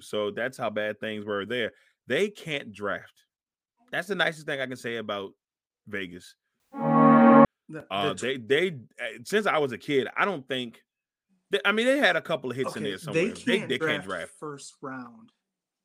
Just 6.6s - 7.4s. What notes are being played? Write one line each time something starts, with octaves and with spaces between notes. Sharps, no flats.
D#3 A#3 C#4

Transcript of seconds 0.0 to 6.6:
So that's how bad things were there. They can't draft. That's the nicest thing I can say about Vegas.